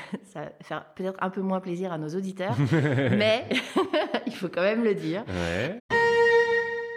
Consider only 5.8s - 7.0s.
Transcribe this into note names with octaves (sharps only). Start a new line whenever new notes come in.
A#4